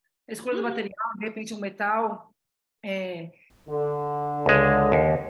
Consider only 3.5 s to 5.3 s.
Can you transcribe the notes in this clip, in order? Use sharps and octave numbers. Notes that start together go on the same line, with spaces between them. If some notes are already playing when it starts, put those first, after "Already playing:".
D3
C#2 G#3
D#2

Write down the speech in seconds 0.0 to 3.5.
A escolha do uhum. material, de repente um metal, é,